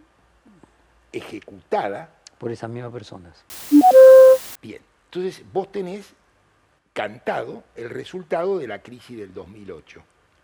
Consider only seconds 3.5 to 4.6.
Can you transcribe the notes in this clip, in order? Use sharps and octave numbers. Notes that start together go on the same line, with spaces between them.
D4
F#5
C5